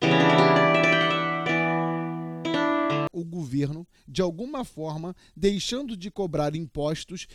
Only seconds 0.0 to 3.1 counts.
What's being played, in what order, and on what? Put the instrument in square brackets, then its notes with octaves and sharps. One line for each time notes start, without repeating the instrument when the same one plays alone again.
[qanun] C#3 E3 G3 B3
C#4
D4
E4
G4
D5
E5
D5
G5
F#5
E5
E3 B3 D5
E4
D4
D3 A3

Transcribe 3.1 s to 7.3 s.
o governo, de alguma forma, deixando de cobrar impostos